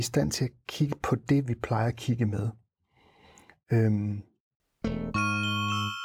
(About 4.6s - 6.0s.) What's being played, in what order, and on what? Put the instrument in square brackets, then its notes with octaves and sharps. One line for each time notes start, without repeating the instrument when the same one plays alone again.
[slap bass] E1 A3
[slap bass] G#2 [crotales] C#6 F6 D#7
[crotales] G7
E6 E7 G7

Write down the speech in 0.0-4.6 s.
er i stand til at kigge på det, vi plejer at kigge med. Øhm,